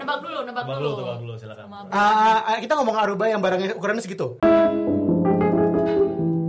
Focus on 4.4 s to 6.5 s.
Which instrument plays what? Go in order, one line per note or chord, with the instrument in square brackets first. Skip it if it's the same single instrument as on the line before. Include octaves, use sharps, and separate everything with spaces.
[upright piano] G#3 [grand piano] E4
[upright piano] E4
G2
F3
[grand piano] G4
[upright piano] G#3
[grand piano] G#4
[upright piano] E4 [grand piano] G4
[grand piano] G#4
[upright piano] E4 [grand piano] G#4
[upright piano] G4
E3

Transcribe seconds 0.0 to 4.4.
Nebak dulu, nebak, Tebak dulu. dulu, tebak dulu, silakan. Ah, ah, kita ngomong Aruba yang barangnya ukurannya segitu.